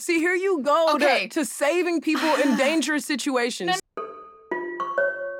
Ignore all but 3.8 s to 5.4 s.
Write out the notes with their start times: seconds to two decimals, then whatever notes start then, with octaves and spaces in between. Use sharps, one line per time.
3.97 A4
4.51 F4
4.80 C#6
4.98 C#5